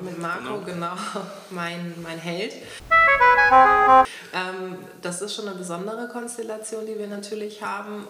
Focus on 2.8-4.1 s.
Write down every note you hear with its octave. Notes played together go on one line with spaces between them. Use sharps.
E5
C#5
B4
G#5
C4
G#4
C4